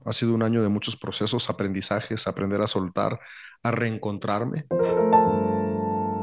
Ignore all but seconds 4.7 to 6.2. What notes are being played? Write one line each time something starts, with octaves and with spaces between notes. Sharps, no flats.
F3 C5
A#4
A4
A3 A#4
A5
G2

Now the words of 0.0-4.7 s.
Ha sido un año de muchos procesos, aprendizajes, aprender a soltar, a reencontrarme